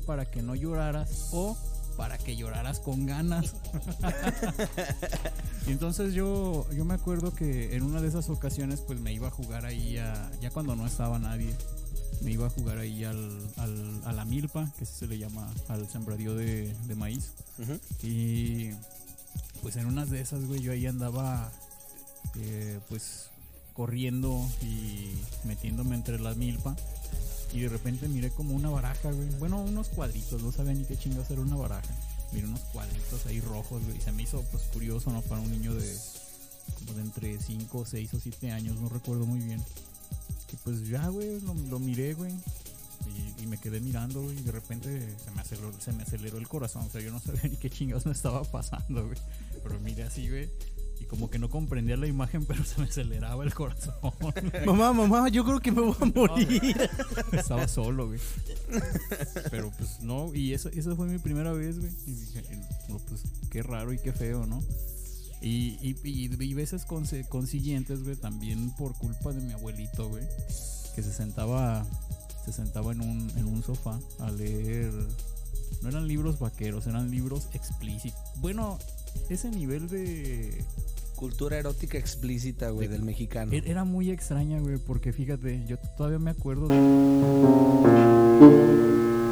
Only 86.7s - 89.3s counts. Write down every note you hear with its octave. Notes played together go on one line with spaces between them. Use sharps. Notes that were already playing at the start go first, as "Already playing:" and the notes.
Already playing: C#3
C#3
C3
A#2
D3